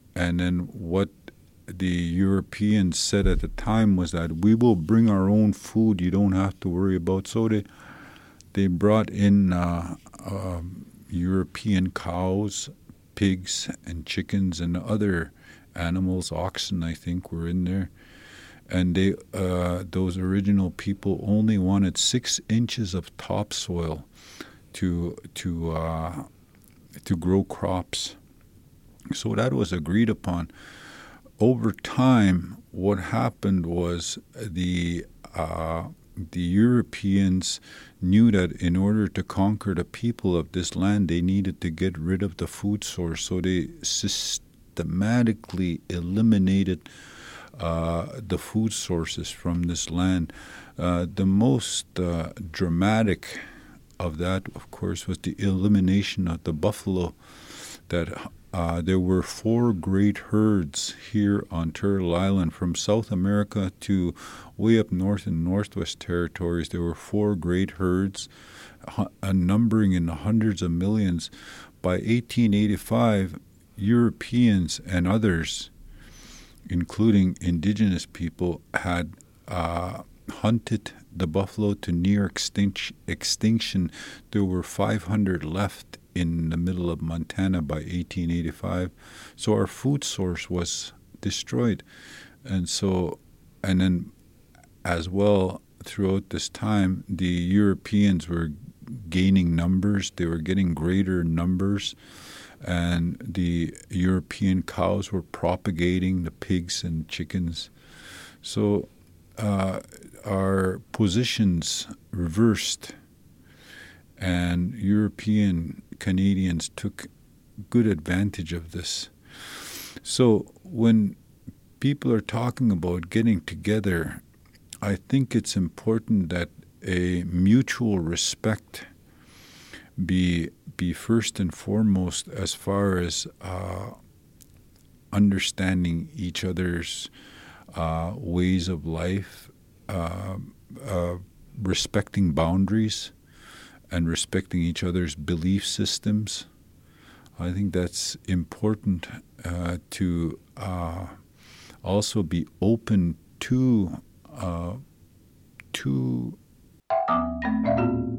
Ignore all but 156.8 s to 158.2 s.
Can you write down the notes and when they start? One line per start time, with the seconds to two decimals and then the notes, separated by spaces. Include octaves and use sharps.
156.90 E5 F#5 G5 C6
157.08 D2 F3 B3 G#5 D6 D#6
157.42 A3 C4 A#6
157.64 D#2 A#2 C#4 D5 E5 F5
157.77 A2 B3 C4 F4 F#4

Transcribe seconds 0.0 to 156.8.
And then what the Europeans said at the time was that we will bring our own food. You don't have to worry about. So they they brought in uh, uh, European cows, pigs, and chickens and other animals. Oxen, I think, were in there. And they uh, those original people only wanted six inches of topsoil to to uh, to grow crops. So that was agreed upon over time, what happened was the uh, the Europeans knew that in order to conquer the people of this land, they needed to get rid of the food source. So they systematically eliminated uh, the food sources from this land. Uh, the most uh, dramatic of that, of course, was the elimination of the buffalo that uh, there were four great herds here on Turtle Island from South America to way up north in Northwest Territories. There were four great herds, uh, numbering in the hundreds of millions. By 1885, Europeans and others, including indigenous people, had uh, hunted the buffalo to near extinction. There were 500 left in the middle of Montana by 1885. So our food source was destroyed. And so, and then as well, throughout this time, the Europeans were gaining numbers, they were getting greater numbers, and the European cows were propagating the pigs and chickens. So uh, our positions reversed, and European Canadians took good advantage of this. So when people are talking about getting together, I think it's important that a mutual respect be be first and foremost as far as uh, understanding each other's uh, ways of life, uh, uh respecting boundaries, and respecting each other's belief systems. I think that's important uh, to uh, also be open to uh, to